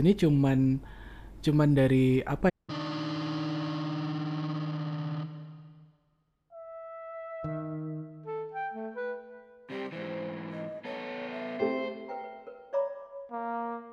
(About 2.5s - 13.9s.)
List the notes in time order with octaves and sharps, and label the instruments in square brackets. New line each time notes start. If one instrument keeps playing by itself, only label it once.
[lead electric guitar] D#3 D4
[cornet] E5
[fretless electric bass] D#3
[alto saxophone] A4
G5
A3
B4
[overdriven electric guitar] C3 G3 [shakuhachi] G4
[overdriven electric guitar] G#2 E3 [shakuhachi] C5
[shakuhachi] D#5
[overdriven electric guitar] B3 A4 [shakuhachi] C#5
[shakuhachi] E5
[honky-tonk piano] A3 C4 G4 [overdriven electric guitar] C5
[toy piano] A#4 B4 E5 G5 A#5
B4
A#4 B4
C#5 D5 E5 A#5 B5 D6
[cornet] A#3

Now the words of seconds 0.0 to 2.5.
ini cuman cuman dari apa